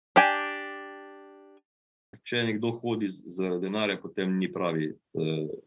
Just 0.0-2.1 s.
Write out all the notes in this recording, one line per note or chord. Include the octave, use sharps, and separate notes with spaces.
D4 G4 G5 G#5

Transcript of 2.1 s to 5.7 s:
Če nekdo hodi zaradi denarja, potem ni pravi, uh,